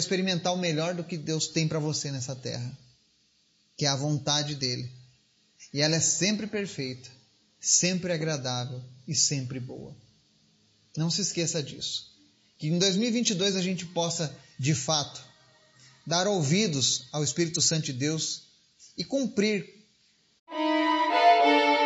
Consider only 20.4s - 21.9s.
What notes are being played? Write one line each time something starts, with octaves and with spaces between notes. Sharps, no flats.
D#4 E4 B5
D#4 A4 B4 F5 F#6
D4 A4 A#4